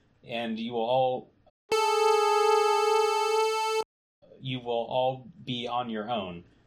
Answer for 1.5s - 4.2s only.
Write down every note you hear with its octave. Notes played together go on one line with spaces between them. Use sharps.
G#4 A4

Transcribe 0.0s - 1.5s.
and you will all